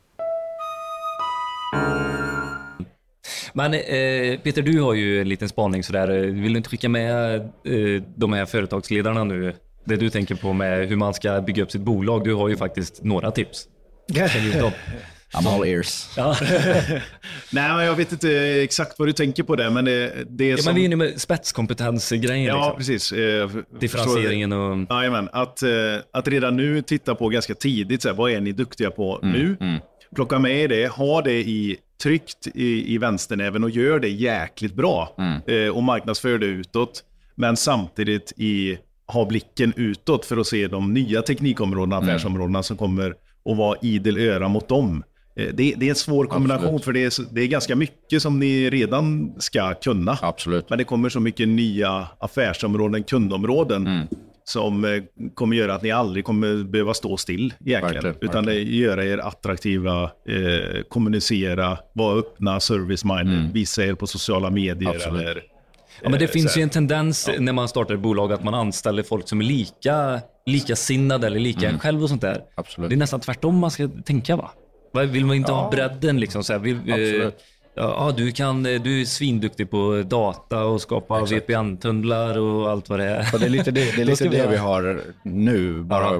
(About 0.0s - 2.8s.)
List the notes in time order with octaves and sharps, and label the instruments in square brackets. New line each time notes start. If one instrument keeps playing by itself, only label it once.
[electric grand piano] E5
[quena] D#6
[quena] B5 [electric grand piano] D#6
[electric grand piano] C#2 D3 [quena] F6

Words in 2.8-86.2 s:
Men eh, Peter, du har ju en liten spaning sådär. Vill du inte skicka med eh, de här företagsledarna nu? Det du tänker på med hur man ska bygga upp sitt bolag. Du har ju faktiskt några tips. I'm all ears. Ja. Nej, men jag vet inte exakt vad du tänker på det, men det, det är ja, som... men vi är inne med spetskompetensgrejen. Ja, liksom. precis. Eh, Differentieringen och... Jajamän, att, eh, att redan nu titta på ganska tidigt, så här, vad är ni duktiga på nu? Plocka med det, ha det i tryckt i, i vänsternäven och gör det jäkligt bra. Eh, och marknadsför det utåt. Men samtidigt i, ha blicken utåt för att se de nya teknikområdena, affärsområdena som kommer att vara idel öra mot dem. Eh, det, det är en svår kombination Absolut. för det är, det är ganska mycket som ni redan ska kunna. Absolut. Men det kommer så mycket nya affärsområden, kundområden Mm. som eh, kommer göra att ni aldrig kommer behöva stå still egentligen. Verkligen, utan det göra er attraktiva, eh, kommunicera, vara öppna, service-minded, visa er på sociala medier. Mm. Absolut. Eller, Ja, men det eh, finns ju en tendens när man startar ett bolag att man anställer folk som är lika, likasinnade eller lika en själv och sånt där. Absolut. Det är nästan tvärtom man ska tänka va? Vill man inte ha bredden liksom? Så här, vill, eh, Absolut. Ja, du, kan, eh, du är svinduktig på data och skapa VPN-tunnlar och allt vad det är. Och det är lite det, det, är lite vi det vi har nu, bara, Ja.